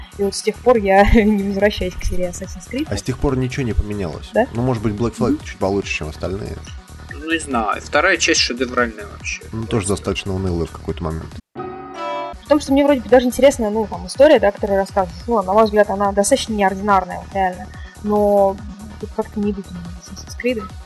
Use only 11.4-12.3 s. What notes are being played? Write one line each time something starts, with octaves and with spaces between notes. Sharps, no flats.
C#2 F#4 D#6
D4 E4 D5 F5